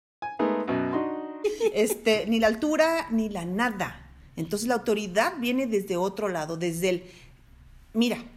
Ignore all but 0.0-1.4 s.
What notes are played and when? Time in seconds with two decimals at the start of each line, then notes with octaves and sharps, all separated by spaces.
0.22 G#5
0.39 G#3 A3 B3 D#4 G#4 A#4
0.68 F#2 B2
0.93 D4 D#4 F#4 D#5 C6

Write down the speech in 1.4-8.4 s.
Este, ni la altura, ni la nada. Entonces la autoridad viene desde otro lado, desde el, mira,